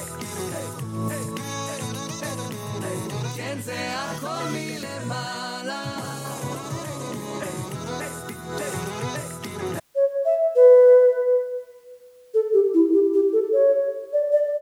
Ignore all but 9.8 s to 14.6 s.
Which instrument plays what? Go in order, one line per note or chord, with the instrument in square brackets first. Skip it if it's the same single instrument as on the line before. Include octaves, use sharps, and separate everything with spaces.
[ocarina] C#5
E5
B4
A4
G4
E4
G4
G4
A4
C#5
D5
D5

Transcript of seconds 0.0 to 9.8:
כן, זה הכל מלמעלה.